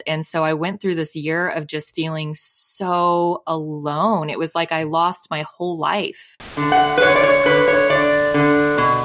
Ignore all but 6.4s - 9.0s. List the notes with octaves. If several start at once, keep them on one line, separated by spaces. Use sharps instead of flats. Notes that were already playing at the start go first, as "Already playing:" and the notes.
D3
F#5
B4
D3 C#5
D5
C#5
D3 B4
C#5
D3 D5
D3
B2